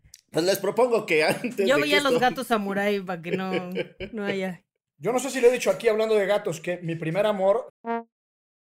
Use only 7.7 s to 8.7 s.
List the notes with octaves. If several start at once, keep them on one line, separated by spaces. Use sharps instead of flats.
A#3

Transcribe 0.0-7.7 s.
Pues les propongo que antes Yo de veía que los esto- gatos samurai para que no, no haya. Yo no sé si le he dicho aquí hablando de gatos que mi primer amor